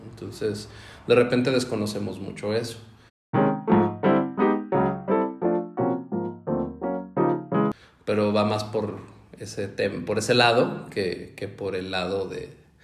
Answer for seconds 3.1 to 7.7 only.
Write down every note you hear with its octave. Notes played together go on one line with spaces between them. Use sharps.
C3 D#3 G#3 C#4
G#2 F3 A3
D3 G3 C4 E4
G#3 B3 D#4 G4
C#2 C#3 F#3
G3 C4 E4 A4
F3 A3 D4 F4
C3 F3 A#3 C#4 F#4
G#2 F3 A#3
D#2 D3 F3 A3 C4
F#3 A#3 C#4
C#3 F3 A#3 D#4 G4
C#3 E3 G#3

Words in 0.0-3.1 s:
Entonces, de repente desconocemos mucho eso,